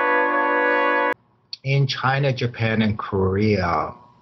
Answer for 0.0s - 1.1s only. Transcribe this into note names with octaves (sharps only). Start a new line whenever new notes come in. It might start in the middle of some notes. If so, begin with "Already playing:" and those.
Already playing: B3 D4 F4 B4 C#5
B4 C#5